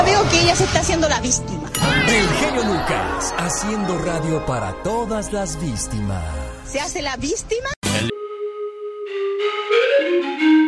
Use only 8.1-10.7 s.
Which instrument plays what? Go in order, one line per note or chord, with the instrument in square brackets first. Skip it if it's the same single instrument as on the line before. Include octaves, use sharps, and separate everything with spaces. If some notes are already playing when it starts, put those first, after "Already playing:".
Already playing: [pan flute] G#4
G4
G#4
A#4
C5
C#5
D#4
F4
C#4
D#4